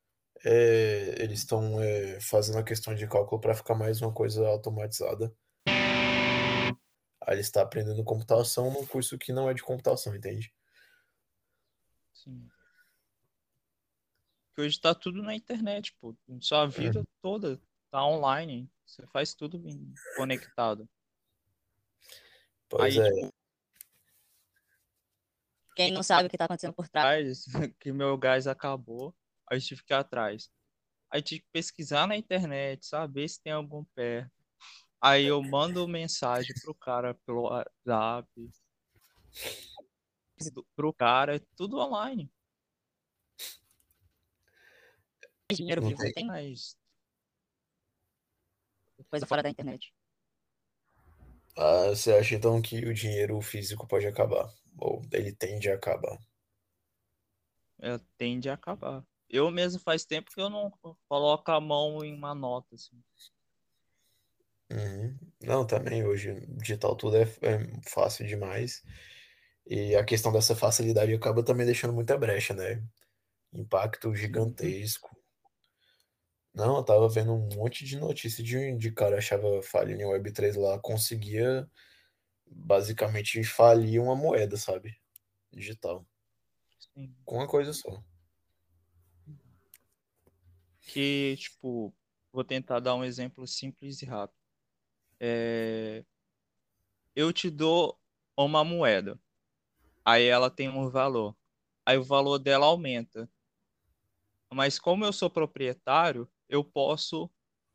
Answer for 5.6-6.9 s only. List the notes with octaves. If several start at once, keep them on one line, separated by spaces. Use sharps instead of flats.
B2 G3